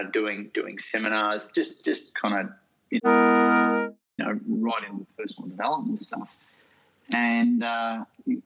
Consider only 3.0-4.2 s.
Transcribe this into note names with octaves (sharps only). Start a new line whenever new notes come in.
G#3 B3 E4 A#4